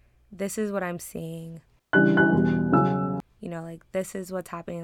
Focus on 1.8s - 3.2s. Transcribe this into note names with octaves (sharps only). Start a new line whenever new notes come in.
C#3 E3 G3 D4 F#6
F#6
E2 B2 G3
C#3 F#3 C#4 E6